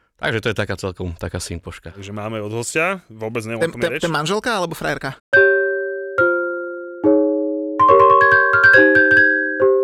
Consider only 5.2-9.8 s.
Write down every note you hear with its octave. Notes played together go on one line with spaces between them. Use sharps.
G4 C#5 G6
F4 C5 F6
D#4 G#4 C#5
C6
G4 A#4 C#5 C#6
C6
C#6
G#6
G6
F6
G6
D#4 G4 C5 G#6
G6
G6
G#6
G4 C5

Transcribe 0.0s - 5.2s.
Takže to je taká celkom taká sympoška. Takže máme od hostia, vôbec neviem, Ten, ten, ten manželka alebo frajerka?